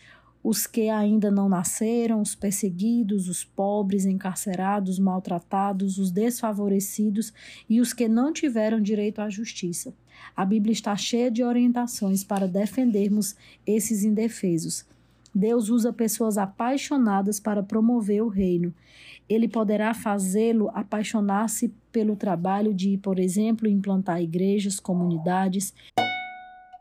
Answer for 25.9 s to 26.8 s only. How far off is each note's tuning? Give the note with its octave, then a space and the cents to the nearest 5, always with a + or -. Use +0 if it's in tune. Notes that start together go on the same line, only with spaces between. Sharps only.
F#5 -5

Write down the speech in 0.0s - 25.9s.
Os que ainda não nasceram, os perseguidos, os pobres, encarcerados, maltratados, os desfavorecidos e os que não tiveram direito à justiça. A Bíblia está cheia de orientações para defendermos esses indefesos. Deus usa pessoas apaixonadas para promover o reino. Ele poderá fazê-lo apaixonar-se pelo trabalho de, por exemplo, implantar igrejas, comunidades,